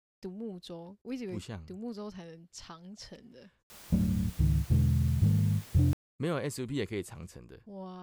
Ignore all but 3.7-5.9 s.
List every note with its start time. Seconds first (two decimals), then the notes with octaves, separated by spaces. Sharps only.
3.92 D1 G2 F#3 A3
4.39 C#2 G#2 D#3
4.70 E2 B2 D3 G#3
5.22 G#2 D#3 G3 A3
5.75 F2 C3 D4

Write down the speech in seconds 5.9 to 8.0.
没有 SUP 也可以长程的哇！